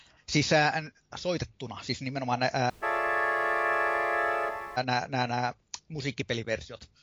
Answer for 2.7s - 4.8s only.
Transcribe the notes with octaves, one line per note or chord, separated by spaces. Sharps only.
F4 G#4 A4 C#5 D5 E5